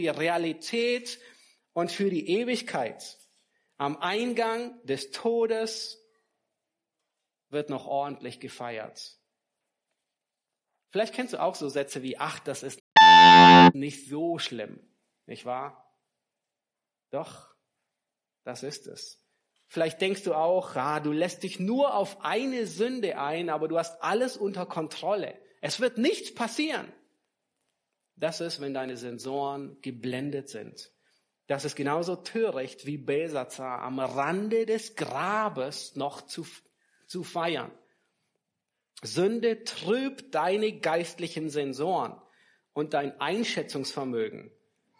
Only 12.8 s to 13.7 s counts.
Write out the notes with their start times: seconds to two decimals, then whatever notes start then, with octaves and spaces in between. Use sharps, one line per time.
12.97 F2 A5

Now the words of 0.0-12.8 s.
die Realität und für die Ewigkeit. Am Eingang des Todes wird noch ordentlich gefeiert. Vielleicht kennst du auch so Sätze wie, ach, das ist